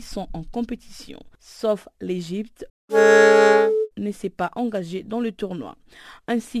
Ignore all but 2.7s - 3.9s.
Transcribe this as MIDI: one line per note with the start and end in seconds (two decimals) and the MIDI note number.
2.92 3.65 56
2.92 3.65 61
2.92 3.82 69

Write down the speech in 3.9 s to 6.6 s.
ne s'est pas engagé dans le tournoi. Ainsi,